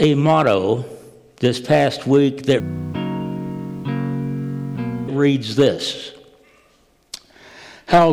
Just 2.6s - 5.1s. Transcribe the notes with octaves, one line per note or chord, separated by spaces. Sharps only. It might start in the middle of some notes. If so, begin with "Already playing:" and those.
Already playing: F#2 D#3 F#3 B3
C#3 F#3 A#3 D#4 A#4
C#3 F#3 A#3
B1 B2 A#3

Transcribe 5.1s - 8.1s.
reads this How